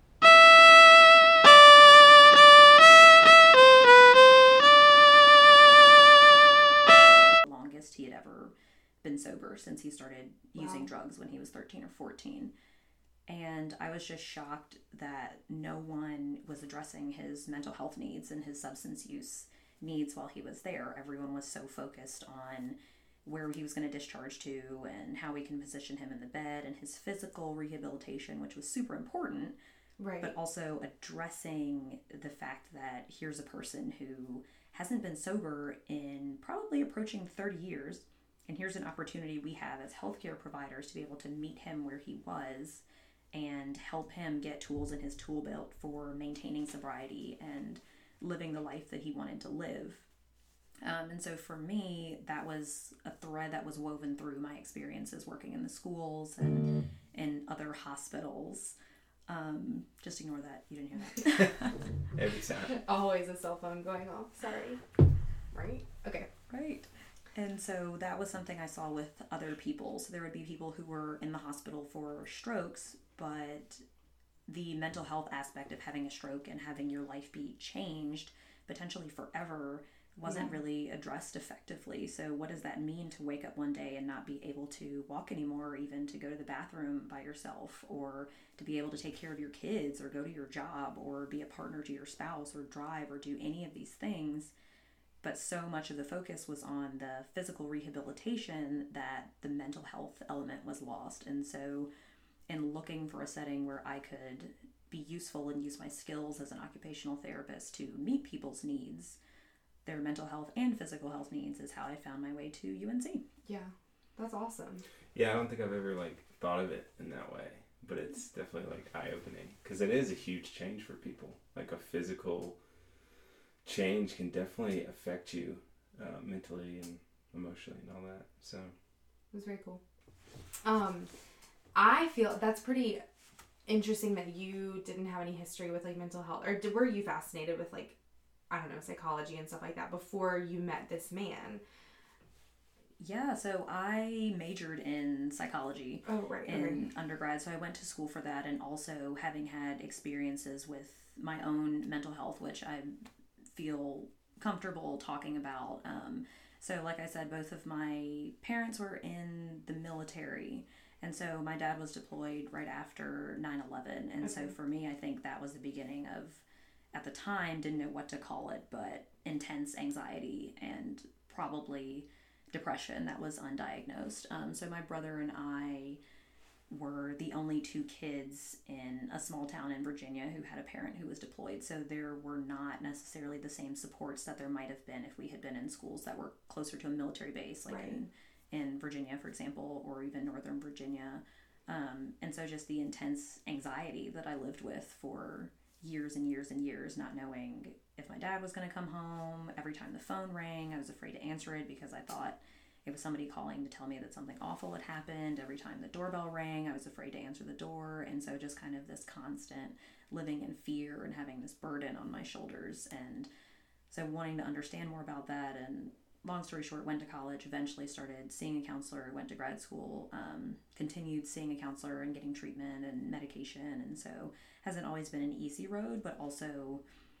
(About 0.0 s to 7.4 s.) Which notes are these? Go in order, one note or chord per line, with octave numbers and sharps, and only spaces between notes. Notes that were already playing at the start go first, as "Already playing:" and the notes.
E5
D5
D5
E5
E5
C5
B4
C5
D5
E5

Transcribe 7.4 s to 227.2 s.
longest he had ever been sober since he started using drugs when he was 13 or 14. And I was just shocked that no one was addressing his mental health needs and his substance use needs while he was there. Everyone was so focused on where he was going to discharge to and how we can position him in the bed and his physical rehabilitation, which was super important, Right. but also addressing the fact that here's a person who hasn't been sober in probably approaching 30 years. And here's an opportunity we have as healthcare providers to be able to meet him where he was and help him get tools in his tool belt for maintaining sobriety and living the life that he wanted to live. Um, and so for me, that was a thread that was woven through my experiences working in the schools and in other hospitals. Um, just ignore that. You didn't hear that. Every time. Always a cell phone going off. Sorry. Right? Okay. Right. And so that was something I saw with other people. So there would be people who were in the hospital for strokes, but the mental health aspect of having a stroke and having your life be changed potentially forever wasn't really addressed effectively. So what does that mean to wake up one day and not be able to walk anymore or even to go to the bathroom by yourself or to be able to take care of your kids or go to your job or be a partner to your spouse or drive or do any of these things? but so much of the focus was on the physical rehabilitation that the mental health element was lost. And so, in looking for a setting where I could be useful and use my skills as an occupational therapist to meet people's needs, their mental health and physical health needs, is how I found my way to UNC. Yeah. That's awesome. Yeah, I don't think I've ever like thought of it in that way, but it's definitely like eye opening because it is a huge change for people. Like a physical change can definitely affect you uh, mentally and emotionally and all that. So It was very cool. Um, I feel that's pretty interesting that you didn't have any history with like mental health, or were you fascinated with like I don't know psychology and stuff like that before you met this man? Yeah, so I majored in psychology. Oh right, in undergrad. So I went to school for that, and also having had experiences with my own mental health, which I feel comfortable talking about. Um, so, like I said, both of my parents were in the military. And so my dad was deployed right after 9 11. And so for me, I think that was the beginning of, at the time, didn't know what to call it, but intense anxiety and probably depression that was undiagnosed. Um, so my brother and I were the only two kids in a small town in Virginia who had a parent who was deployed. So there were not necessarily the same supports that there might have been if we had been in schools that were closer to a military base, like Right. in, in Virginia, for example, or even Northern Virginia. Um, and so just the intense anxiety that I lived with for years and years and years, not knowing if my dad was going to come home. Every time the phone rang, I was afraid to answer it because I thought it was somebody calling to tell me that something awful had happened. Every time the doorbell rang, I was afraid to answer the door. And so just kind of this constant living in fear and having this burden on my shoulders. And so wanting to understand more about that and long story short went to college eventually started seeing a counselor went to grad school um, continued seeing a counselor and getting treatment and medication. And so hasn't always been an easy road but also